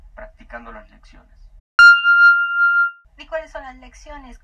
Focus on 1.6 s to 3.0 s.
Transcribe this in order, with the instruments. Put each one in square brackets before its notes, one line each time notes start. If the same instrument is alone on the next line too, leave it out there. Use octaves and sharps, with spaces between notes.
[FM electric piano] F6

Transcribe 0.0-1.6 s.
Practicando las lecciones.